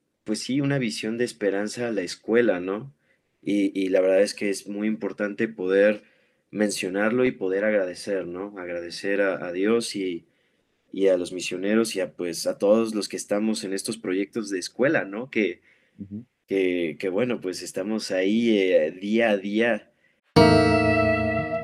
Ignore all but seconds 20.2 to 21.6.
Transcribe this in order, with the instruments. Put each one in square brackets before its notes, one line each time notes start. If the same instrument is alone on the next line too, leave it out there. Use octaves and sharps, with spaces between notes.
[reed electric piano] E2 A2 A3 [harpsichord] A#3 [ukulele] D#4 [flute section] E5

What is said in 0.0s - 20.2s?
pues sí, una visión de esperanza a la escuela, ¿no? Y, la verdad es que es muy importante poder mencionarlo y poder agradecer, ¿no? Agradecer a, Dios y, a los misioneros y a, pues, a todos los que estamos en estos proyectos de escuela, ¿no? Que, que, bueno, pues estamos ahí eh, día a día